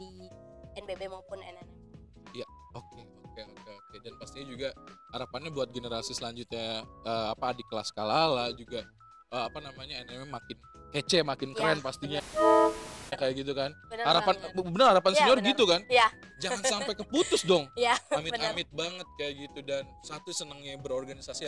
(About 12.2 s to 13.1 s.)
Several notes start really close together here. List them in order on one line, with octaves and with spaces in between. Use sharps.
D#5 E4 A4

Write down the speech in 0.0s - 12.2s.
di NBB maupun NNM. Oke, oke, oke, oke. Dan pastinya juga harapannya buat generasi selanjutnya eh, apa di kelas kalala juga eh, apa namanya NMM makin kece, makin Ya, keren pastinya